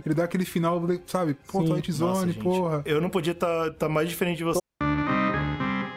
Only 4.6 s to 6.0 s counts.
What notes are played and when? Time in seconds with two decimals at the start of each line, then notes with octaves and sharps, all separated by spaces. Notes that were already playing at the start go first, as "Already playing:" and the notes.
4.81 D2 D4
4.98 D4
5.07 C3 G3 C4 D#4
5.33 D2 G#4
5.60 C3 G3 C4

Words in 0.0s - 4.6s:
Ele dá aquele final, sabe? Pô, Sim. Twilight Nossa, Zone, gente, porra. Eu não podia estar tá, mais diferente de vocês.